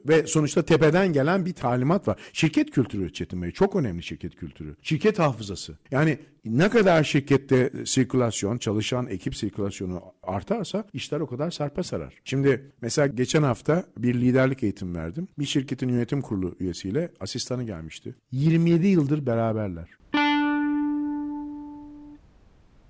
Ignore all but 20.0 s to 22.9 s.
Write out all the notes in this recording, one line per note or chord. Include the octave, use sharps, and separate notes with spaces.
D4 A5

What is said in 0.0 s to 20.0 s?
ve sonuçta tepeden gelen bir talimat var. Şirket kültürü Çetin Bey çok önemli şirket kültürü. Şirket hafızası. Yani ne kadar şirkette sirkülasyon, çalışan ekip sirkülasyonu artarsa işler o kadar sarpa sarar. Şimdi mesela geçen hafta bir liderlik eğitim verdim. Bir şirketin yönetim kurulu üyesiyle asistanı gelmişti. 27 yıldır beraberler.